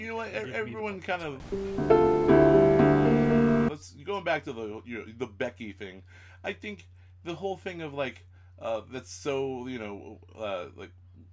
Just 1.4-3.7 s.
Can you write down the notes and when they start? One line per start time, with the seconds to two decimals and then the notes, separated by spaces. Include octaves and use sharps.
1.52 G3
1.78 D2
1.90 F4 A4
2.03 D2
2.28 D2 E4 G4
2.54 G3
2.79 D2
3.05 A#3
3.30 A#3